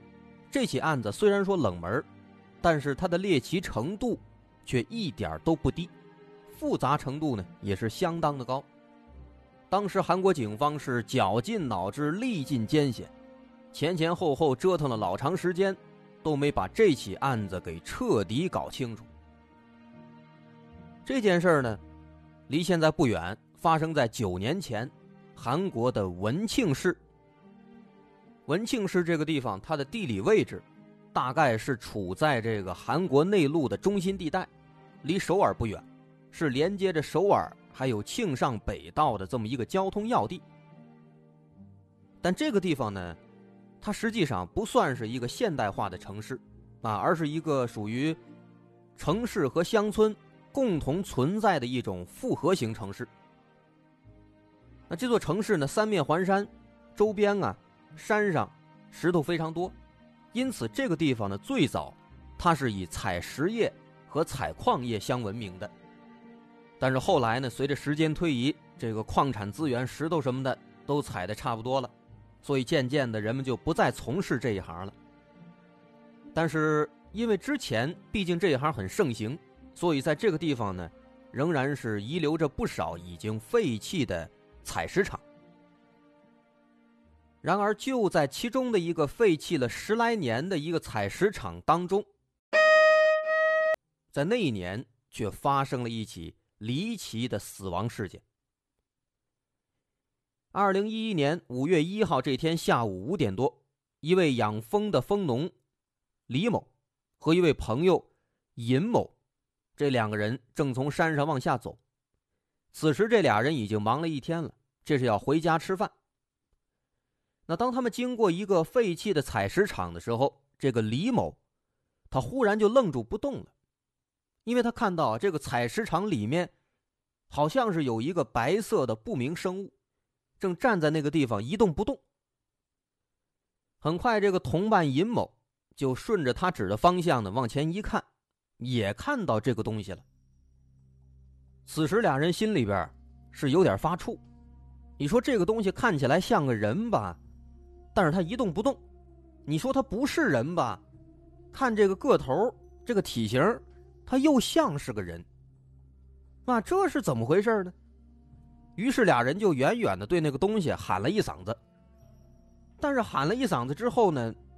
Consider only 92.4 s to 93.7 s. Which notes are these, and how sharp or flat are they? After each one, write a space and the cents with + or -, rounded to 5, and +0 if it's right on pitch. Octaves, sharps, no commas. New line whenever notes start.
D#5 +10
D#5 +30